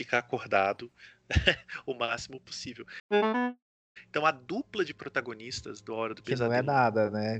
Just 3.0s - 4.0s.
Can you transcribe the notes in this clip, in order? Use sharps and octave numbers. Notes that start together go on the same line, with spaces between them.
G#3
A3
B3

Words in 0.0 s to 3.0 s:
ficar acordado o máximo possível.